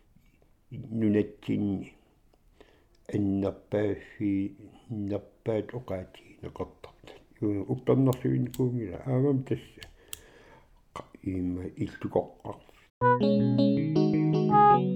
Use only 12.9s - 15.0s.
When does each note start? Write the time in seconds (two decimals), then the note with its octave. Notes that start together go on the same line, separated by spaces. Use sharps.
13.02 B2 B4
13.21 G#3 C#4
13.40 B2
13.58 G#3 C#4
13.77 D#3
13.95 G#3 D#4 F#4
14.13 D#3
14.33 G#3 D#4 F#4
14.51 C#3 G#4
14.70 F#3 B3